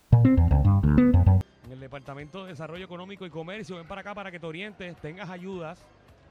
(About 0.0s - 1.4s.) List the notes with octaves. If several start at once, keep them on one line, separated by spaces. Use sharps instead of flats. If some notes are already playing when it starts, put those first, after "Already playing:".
A#2
C4
E2
C#2
G2
D2
B3
F2
F#2